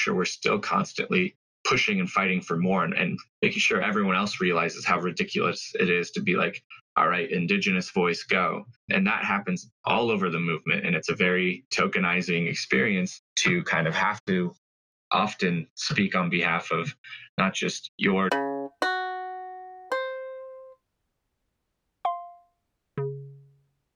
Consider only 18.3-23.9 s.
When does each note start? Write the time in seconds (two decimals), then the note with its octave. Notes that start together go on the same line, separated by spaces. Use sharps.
18.32 C#3
18.82 F#4
19.92 C5
22.05 F5 C6
22.98 C#3